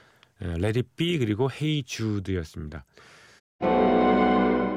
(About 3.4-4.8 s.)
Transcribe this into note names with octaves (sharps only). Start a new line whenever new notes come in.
B1 F3 G3 A3 F#5 C6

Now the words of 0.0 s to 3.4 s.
Let It Be 그리고 Hey Jude였습니다.